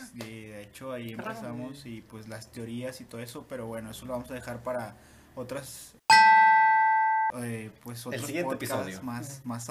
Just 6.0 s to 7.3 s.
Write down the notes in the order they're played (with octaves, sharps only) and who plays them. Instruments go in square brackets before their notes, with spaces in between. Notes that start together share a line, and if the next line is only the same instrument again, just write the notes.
[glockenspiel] A5 G6 B6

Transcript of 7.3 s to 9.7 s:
eh, pues otros siguiente podcasts episodio. más más